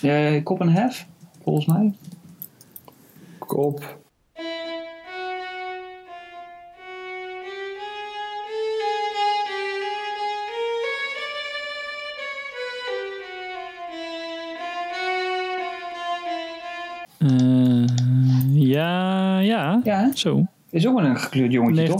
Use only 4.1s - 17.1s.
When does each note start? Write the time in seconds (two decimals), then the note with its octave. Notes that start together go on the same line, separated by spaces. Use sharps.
4.37 E4
5.06 F#4
5.39 F#4
6.08 F4
6.76 F#4
7.43 G4
7.78 G#4
8.46 A4
8.80 G#4
9.14 G#4
9.48 G4
9.82 G#4
10.16 G#4
10.50 A#4
10.84 C#5
11.18 D5
12.20 C#5
12.54 B4
12.88 G4
13.22 F#4
13.56 F4
13.90 E4
14.58 F4
14.92 F#4
15.60 F4
15.94 F4
16.28 E4
16.62 F4